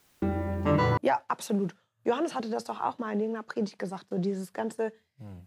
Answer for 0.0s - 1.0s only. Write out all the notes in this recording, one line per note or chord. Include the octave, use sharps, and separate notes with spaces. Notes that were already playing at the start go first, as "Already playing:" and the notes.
F2 G3
G2 D3 D#3 F3
D2 A#2 B4